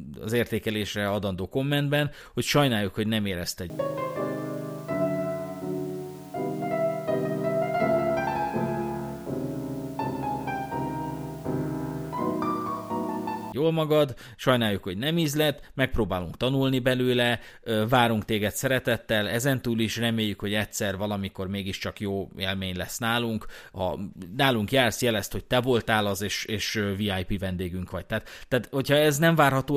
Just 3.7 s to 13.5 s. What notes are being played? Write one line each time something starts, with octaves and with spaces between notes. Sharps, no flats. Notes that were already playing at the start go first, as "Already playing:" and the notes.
Already playing: C3 D#3 G#3
C#5
C5
C3 D#3 G#3 D5
F#2 D3 F#3 E5
F#2 D3 F#3
C3 D#3 G3 B3 F5
F5
E5
C3 D#3 G3 B3 D#5
D#5
E5
F5
F5
C#2 C#3 F3 A3 E5
E5
G5
A5
G#5
C#2 C#3 F3 A3
C#2 C3 D#3 G#3 C#4
C#2 C3 D#3 G#3 C#4 A5
G#5
G5
C#2 C3 D#3 A#5
C#2 C3 D#3
B5
A2 F#3 B3 D#4 C6
D6
C#6
A2 F#3 B3 D#4 A#5
A5
A5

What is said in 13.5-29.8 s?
jól magad, sajnáljuk, hogy nem ízlet, megpróbálunk tanulni belőle, várunk téged szeretettel, ezentúl is reméljük, hogy egyszer valamikor mégiscsak jó élmény lesz nálunk. Ha nálunk jársz, jelezd, hogy te voltál az, és, és VIP vendégünk vagy. Tehát, tehát, hogyha ez nem várható